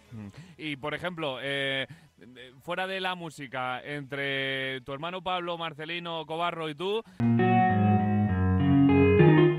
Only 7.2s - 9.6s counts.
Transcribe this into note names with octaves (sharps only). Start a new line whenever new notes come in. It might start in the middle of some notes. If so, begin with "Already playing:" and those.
Already playing: A#2
F#3 F#4
G#2
G#2
F#2
C#3
F#2 G#4
D#3 F4
D#4
F4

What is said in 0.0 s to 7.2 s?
Mm. Y por ejemplo, eh, fuera de la música, entre tu hermano Pablo, Marcelino, Cobarro y tú,